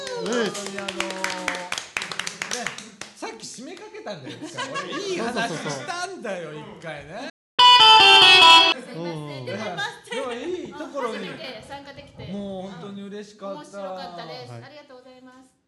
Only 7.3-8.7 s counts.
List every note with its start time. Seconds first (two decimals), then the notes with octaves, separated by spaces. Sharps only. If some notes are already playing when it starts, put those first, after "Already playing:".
7.59 B4
7.80 A4
8.00 G4
8.22 F#4
8.42 E4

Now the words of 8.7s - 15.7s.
すいません。でもいいところに。初めて参加できてもう本当に嬉しかった。面白かったです、はいありがとうございます。